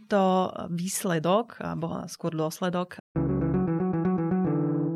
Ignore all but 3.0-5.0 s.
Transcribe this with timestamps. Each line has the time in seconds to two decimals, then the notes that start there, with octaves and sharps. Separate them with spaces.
3.16 C#2 C#3 E3
3.29 F#3
3.41 E3
3.54 F#3
3.68 E3
3.80 F#3
3.93 E3
4.05 F#3
4.18 E3
4.31 F#3
4.45 D3 E3